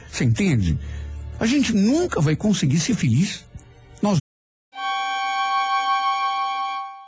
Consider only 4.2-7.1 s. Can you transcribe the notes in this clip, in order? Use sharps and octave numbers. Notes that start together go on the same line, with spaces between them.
G5 C#6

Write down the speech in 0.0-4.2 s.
você entende? A gente nunca vai conseguir ser feliz, nós